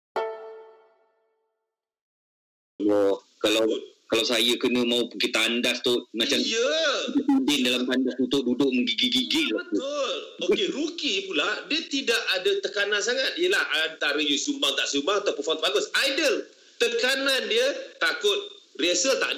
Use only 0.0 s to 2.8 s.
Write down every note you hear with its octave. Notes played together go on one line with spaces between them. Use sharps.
A4 E5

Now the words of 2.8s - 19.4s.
Ya Allah. Kalau Takut. Kalau saya kena mau pergi tandas tu macam Ya. Udin dalam tandas tu tu duduk menggigil-gigil. Betul. Okey, rookie pula dia tidak ada tekanan sangat. Yalah antara you sumbang tak sumbang atau perform bagus. Idol. Tekanan dia takut rehearsal tak